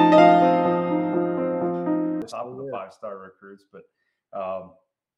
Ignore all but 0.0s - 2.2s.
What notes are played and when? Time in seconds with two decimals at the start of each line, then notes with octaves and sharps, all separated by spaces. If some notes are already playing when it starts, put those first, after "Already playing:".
Already playing: F3 D#4 A5
0.12 D#5
0.18 F3 F5
0.42 C4
0.65 F3
0.90 D#4
1.13 F3
1.37 C4
1.61 F3
1.86 D#4